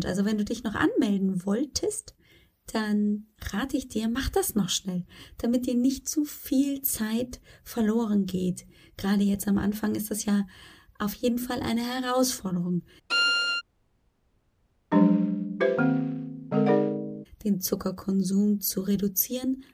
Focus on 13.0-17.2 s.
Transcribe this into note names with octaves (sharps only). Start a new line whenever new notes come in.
F6
F3 F#3 G#3 D4 G4
F4 G4 B4 C5 E5
D#3 A#3 C4
D3 G#3 C4 A4 A#4
D#4 G#4 A#4 D5 F#5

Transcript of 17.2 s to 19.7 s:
den Zuckerkonsum zu reduzieren.